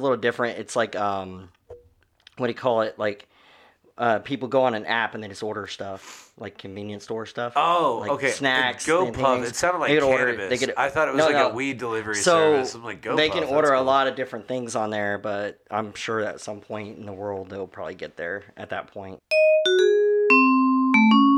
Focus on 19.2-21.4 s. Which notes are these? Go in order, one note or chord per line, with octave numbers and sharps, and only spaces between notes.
D#5
F#4
G#4
C4
A3
C#4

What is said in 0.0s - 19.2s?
little different. It's like um what do you call it? Like uh, people go on an app and they just order stuff like convenience store stuff. Oh, like okay. Snacks. Go and things. It sounded like They could order- cannabis. they could- I thought it was No, like no. a weed delivery so service. I'm like, Go they can order a lot of different things on there, but I'm sure at some point in the world they'll probably get there at that point.